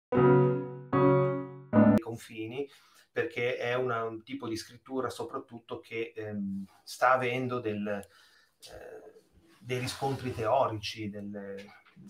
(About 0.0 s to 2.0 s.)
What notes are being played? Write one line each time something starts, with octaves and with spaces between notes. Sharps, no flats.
C#3 F#3 B3
C#3 F#3 C#4
A2 G#3 B3 D4